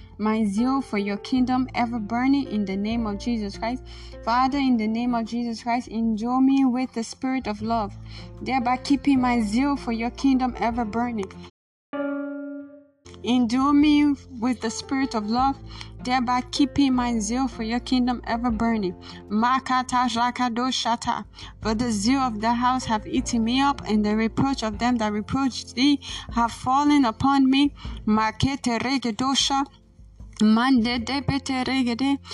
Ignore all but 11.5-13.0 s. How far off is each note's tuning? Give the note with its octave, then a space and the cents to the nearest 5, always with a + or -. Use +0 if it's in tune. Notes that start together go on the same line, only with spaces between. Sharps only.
C#4 +25 D5 +0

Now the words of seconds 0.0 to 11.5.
my zeal for your kingdom ever burning in the name of Jesus Christ. Father, in the name of Jesus Christ, endure me with the spirit of love, thereby keeping my zeal for your kingdom ever burning.